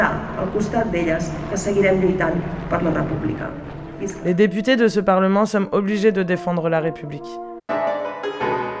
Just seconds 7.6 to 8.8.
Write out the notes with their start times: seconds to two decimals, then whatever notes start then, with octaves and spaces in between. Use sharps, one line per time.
7.69 G#2 G#3 D4 E5
7.87 D5
8.05 B4
8.23 G#4
8.40 C#2 B2 G#3 B3 A4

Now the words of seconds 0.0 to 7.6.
la. Les députés de ce Parlement sommes obligés de défendre la République.